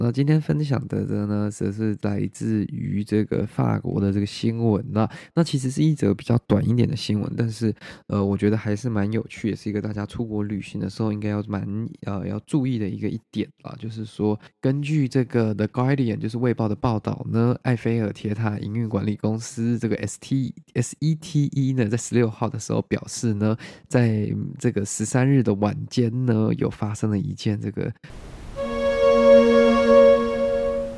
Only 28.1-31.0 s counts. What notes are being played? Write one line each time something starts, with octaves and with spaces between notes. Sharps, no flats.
A#3 C#5